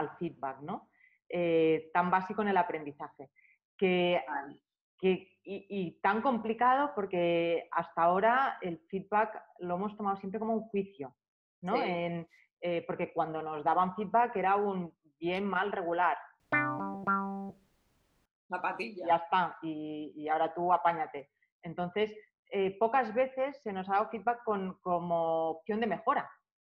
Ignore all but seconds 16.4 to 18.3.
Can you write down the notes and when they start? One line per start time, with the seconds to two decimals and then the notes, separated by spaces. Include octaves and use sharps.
16.52 C3 D4
16.80 G3
17.07 G3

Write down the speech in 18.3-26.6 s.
Zapatilla. Ya está, y, ahora tú apáñate. Entonces, eh, pocas veces se nos ha dado feedback con, como opción de mejora,